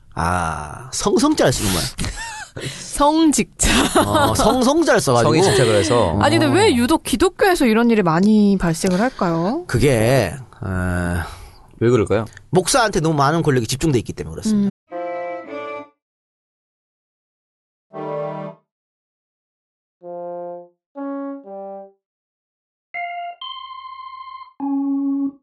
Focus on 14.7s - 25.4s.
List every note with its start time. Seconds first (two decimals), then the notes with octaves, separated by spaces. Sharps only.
14.91 F3 E4
15.47 A2 D4
17.93 D#3 G3 A3
20.04 F3
20.97 C#4
21.45 G3
22.94 F5
23.42 C6
24.60 C#4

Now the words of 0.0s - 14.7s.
아, 성성자를 쓰는 거야. 성직자. 어, 성성자를 써가지고. 성이 집착을 해서. 아니 근데 왜 유독 기독교에서 이런 일이 많이 발생을 할까요? 그게, 어, 왜 그럴까요? 목사한테 너무 많은 권력이 집중돼 있기 때문에 그렇습니다.